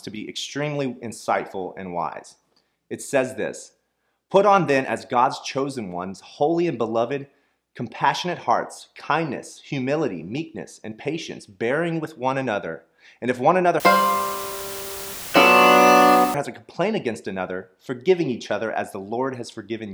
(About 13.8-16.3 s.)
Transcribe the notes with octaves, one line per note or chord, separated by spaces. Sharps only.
G3 C5 F5
F#3 B3 C#4 D4 F4 A4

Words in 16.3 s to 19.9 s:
has a complaint against another, forgiving each other as the Lord has forgiven